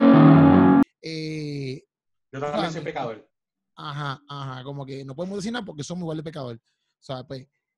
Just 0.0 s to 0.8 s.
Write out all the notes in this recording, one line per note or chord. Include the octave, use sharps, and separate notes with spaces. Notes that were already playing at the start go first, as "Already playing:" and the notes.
Already playing: A#3 C#4
D#3
F#2
F#3